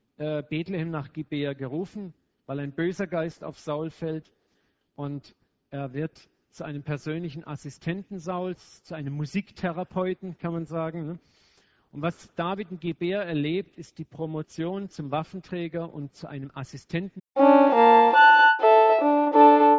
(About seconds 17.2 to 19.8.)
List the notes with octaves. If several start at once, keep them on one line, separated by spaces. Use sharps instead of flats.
C#4 D4
A#3 A5
A5 F#6
A4 E5
D4
D4 A4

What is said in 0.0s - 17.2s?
äh, Bethlehem nach Gibea gerufen, weil ein böser Geist auf Saul fällt. Und er wird zu einem persönlichen Assistenten Sauls, zu einem Musiktherapeuten, kann man sagen. Und was David in Gibea erlebt, ist die Promotion zum Waffenträger und zu einem Assistenten